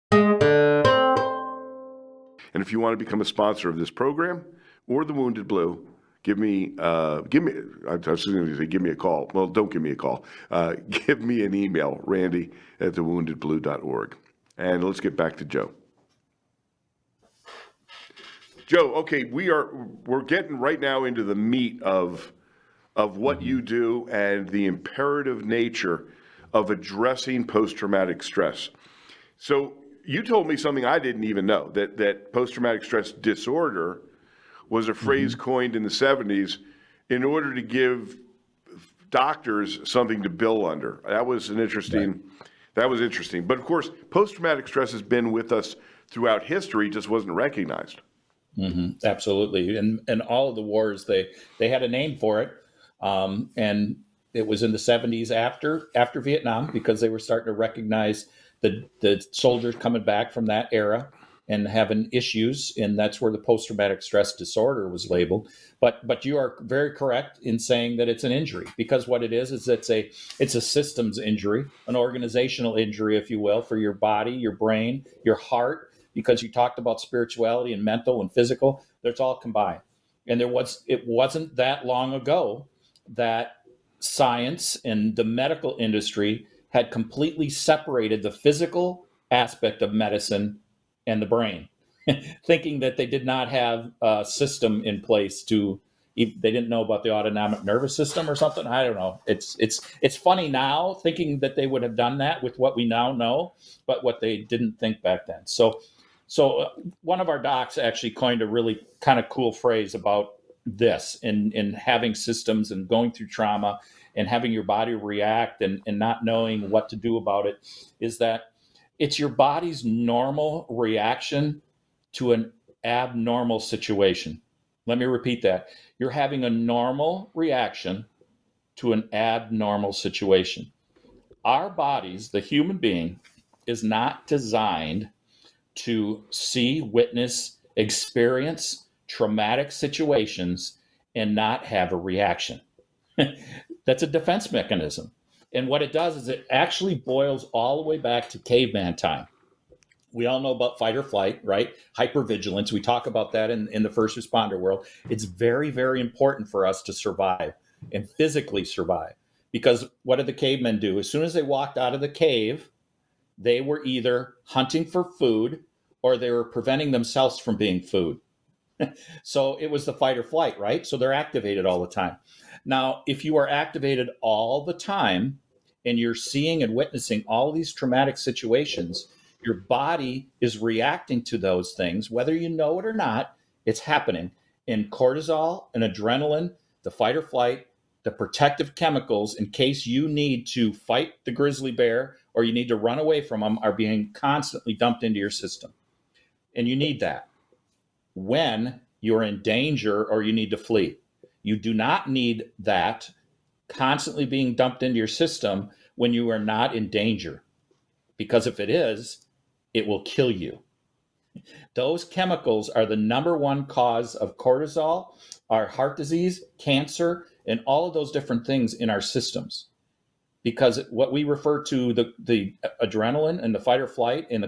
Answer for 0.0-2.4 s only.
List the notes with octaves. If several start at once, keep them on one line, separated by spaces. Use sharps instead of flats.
G#3
D3
C4
C5